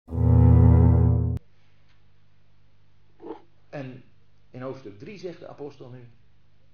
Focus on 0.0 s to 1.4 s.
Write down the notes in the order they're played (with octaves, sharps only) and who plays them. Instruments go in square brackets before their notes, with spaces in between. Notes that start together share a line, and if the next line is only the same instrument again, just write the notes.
[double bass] E2 A#2